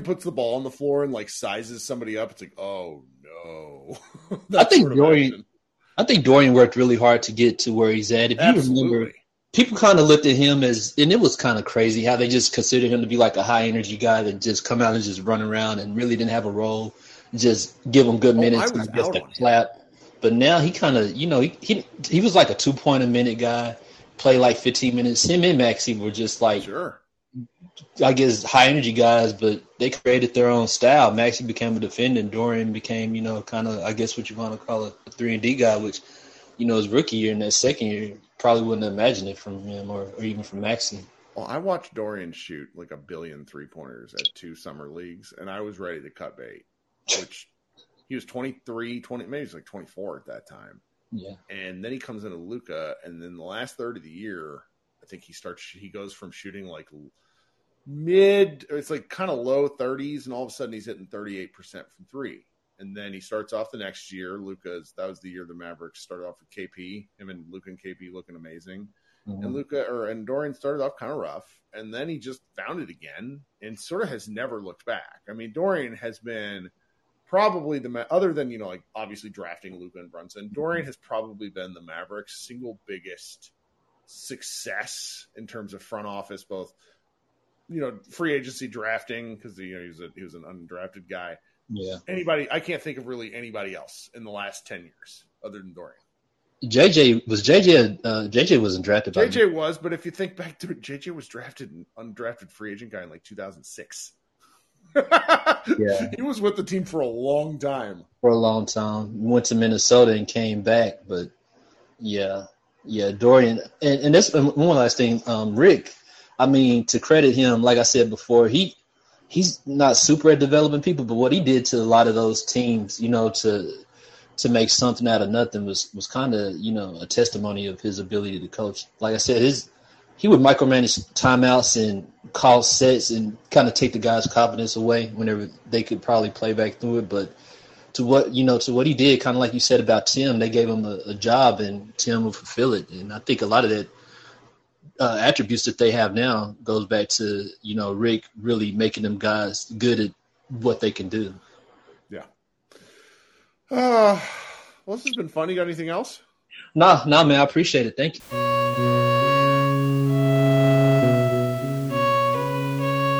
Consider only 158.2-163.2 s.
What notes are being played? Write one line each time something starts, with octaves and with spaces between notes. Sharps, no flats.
B2 C#5
B2 C#5
C#3
E5
B2
B2
C#3
B2 C#5
C#3 B4
C#5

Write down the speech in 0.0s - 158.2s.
yeah. puts the ball on the floor and like sizes somebody up, it's like, oh no. I think Dorian. I think Dorian worked really hard to get to where he's at. If Absolutely. you remember, people kind of looked at him as, and it was kind of crazy how they just considered him to be like a high energy guy that just come out and just run around and really didn't have a role. Just give him good oh, minutes and just a clap. But now he kind of, you know, he, he he was like a two point a minute guy, play like 15 minutes. Him and Maxi were just like sure I guess high energy guys, but they created their own style. Maxi became a defender, Dorian became, you know, kind of I guess what you want to call a, a three and D guy, which, you know, his rookie year and that second year probably wouldn't imagine it from him or, or even from Maxi. Well, I watched Dorian shoot like a billion three pointers at two summer leagues, and I was ready to cut bait. Which he was 23, 20, maybe he was like 24 at that time. Yeah. And then he comes into Luka, and then the last third of the year, I think he starts, he goes from shooting like mid, it's like kind of low 30s, and all of a sudden he's hitting 38% from three. And then he starts off the next year. Luka's that was the year the Mavericks started off with KP. Him and Luka and KP looking amazing. Mm-hmm. And Luka or and Dorian started off kind of rough, and then he just found it again, and sort of has never looked back. I mean, Dorian has been probably the other than you know like obviously drafting Luka and Brunson. Dorian has probably been the Mavericks' single biggest success in terms of front office, both you know, free agency drafting because you know he was a, he was an undrafted guy. Yeah. Anybody, I can't think of really anybody else in the last ten years other than Dorian. JJ was JJ. Uh, JJ wasn't drafted. JJ was, but if you think back to it, JJ was drafted an undrafted free agent guy in like 2006. yeah, he was with the team for a long time. For a long time, went to Minnesota and came back, but yeah, yeah, Dorian. And, and this one last thing, um, Rick I mean, to credit him, like I said before, he he's not super at developing people, but what he did to a lot of those teams, you know, to to make something out of nothing was was kind of you know a testimony of his ability to coach. Like I said, his he would micromanage timeouts and call sets and kind of take the guys' confidence away whenever they could probably play back through it. But to what you know, to what he did, kind of like you said about Tim, they gave him a, a job and Tim would fulfill it. And I think a lot of that uh, attributes that they have now goes back to you know Rick really making them guys good at what they can do. Yeah. Uh, well, this has been fun. You got anything else? Nah, nah, man. I appreciate it. Thank